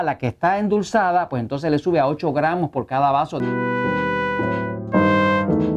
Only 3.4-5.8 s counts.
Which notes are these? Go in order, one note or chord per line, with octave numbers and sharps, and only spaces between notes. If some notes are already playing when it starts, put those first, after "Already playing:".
Already playing: B2 G3 B3 E4 B4
D#2 D#3 G3 C4
A2 F#3 C4 E4
G2 D#3 G3 D#4 C5
E2 D#3 A3 D#4